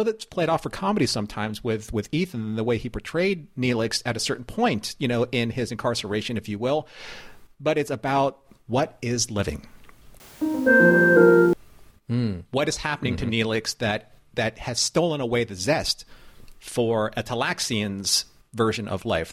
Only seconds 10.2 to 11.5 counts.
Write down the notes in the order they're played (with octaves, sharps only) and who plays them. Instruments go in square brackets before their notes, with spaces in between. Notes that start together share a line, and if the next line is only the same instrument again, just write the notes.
[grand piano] D#4
C4
[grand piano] A#3 [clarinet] C5
[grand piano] F3
[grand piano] G3 [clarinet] C5
[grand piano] F3 [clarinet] A#4